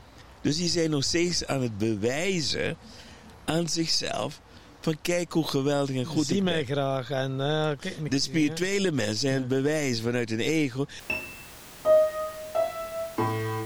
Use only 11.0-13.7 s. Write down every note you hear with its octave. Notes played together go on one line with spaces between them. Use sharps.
E7
D#5
E5
A2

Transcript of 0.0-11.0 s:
Dus die zijn nog steeds aan het bewijzen aan zichzelf van kijk hoe geweldig en goed Zie ik mij ben. graag. En, eh, kijk De spirituele mensen zijn het bewijs vanuit een ego.